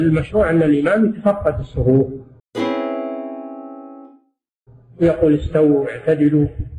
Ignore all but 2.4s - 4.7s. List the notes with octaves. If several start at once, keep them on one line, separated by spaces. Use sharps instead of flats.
C4 C#4 E4 G4 G#4 B4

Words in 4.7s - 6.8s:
ويقول استووا اعتدلوا